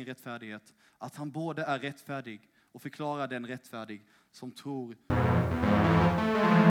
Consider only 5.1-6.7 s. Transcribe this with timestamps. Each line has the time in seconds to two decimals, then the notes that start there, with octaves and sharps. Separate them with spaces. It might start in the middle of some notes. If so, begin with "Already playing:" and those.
Already playing: F2 G#2 B2
5.33 E2
5.51 E2
5.63 G#2
5.67 F2
5.84 E3
6.01 F3
6.18 A3
6.35 G#3
6.44 F3
6.51 E3